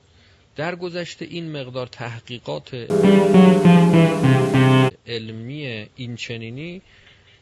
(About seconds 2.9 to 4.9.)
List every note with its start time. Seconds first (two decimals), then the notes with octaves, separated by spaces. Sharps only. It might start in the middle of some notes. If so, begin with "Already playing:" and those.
Already playing: G2 E3 G#3
3.04 G3
3.34 F#3
3.65 F3
3.93 E3
4.23 C3
4.54 C3